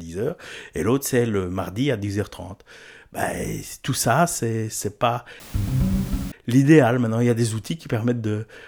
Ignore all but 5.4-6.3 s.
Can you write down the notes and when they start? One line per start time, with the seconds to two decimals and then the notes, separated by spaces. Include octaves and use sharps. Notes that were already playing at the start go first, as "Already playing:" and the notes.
5.54 G2
5.67 C3
5.80 F#3
5.93 G3
6.13 C#4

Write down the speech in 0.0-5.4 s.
10h et l'autre c'est le mardi à 10h30. Ben, tout ça, c'est c'est pas